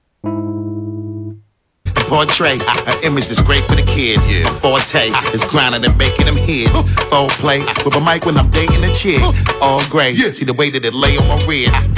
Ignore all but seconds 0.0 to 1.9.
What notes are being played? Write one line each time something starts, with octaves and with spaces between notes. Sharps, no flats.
G#2 E4